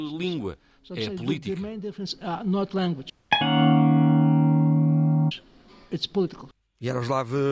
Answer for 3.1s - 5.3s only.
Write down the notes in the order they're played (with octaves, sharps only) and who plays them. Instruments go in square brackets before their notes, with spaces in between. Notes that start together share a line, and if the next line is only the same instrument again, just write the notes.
[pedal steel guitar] G#5
D#3 A#3 C#4 F#5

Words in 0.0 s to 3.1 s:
língua, é política.